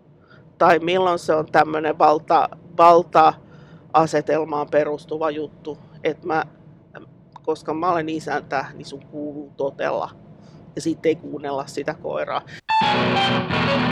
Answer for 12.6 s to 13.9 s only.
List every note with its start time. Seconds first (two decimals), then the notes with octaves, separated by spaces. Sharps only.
12.70 A5
12.81 E2 B2 F#3 A3 G#5
13.16 G5
13.50 E2 B2 A3
13.67 C#5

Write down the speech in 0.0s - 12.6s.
tai milloin se on tämmöinen valta, valta-asetelmaan perustuva juttu, että mä, koska mä olen isäntä, niin sun kuuluu totella ja sitten ei kuunnella sitä koiraa.